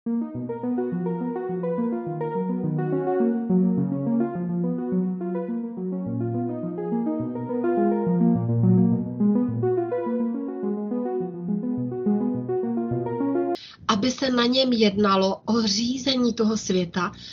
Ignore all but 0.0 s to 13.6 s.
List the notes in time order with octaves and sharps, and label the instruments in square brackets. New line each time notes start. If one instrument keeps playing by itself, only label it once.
[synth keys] A#3
D#4
B2
A#4
B3
F#4
F3
A#4
B3
F#4
F3
B4
A#3
F4
D#3
A#4
F#3
B3
D#3
F#4
C#4
F#4
A#3
A#3
F#3
A#3
C#3
C#4
A#3
F4
F3
F3
B3
F#4
F#3
F#3
F4
B4
A#3
A#3
F#3
C#4
A#2
F4
B3
D#4
F3
G#4
A#3
D#4
B2
A#4
B3
F4
G#3
A#4
F3
A#3
A#2
A#2
F#3
A#3
B2
B2
G#3
B3
A#2
F#4
F4
B4
A#3
A#3
C#4
F#4
G#3
G#3
B3
F#4
F3
F3
G#3
B3
B2
F#4
G#3
B3
B2
F#4
A#3
F4
B2
A#4
C#4
F4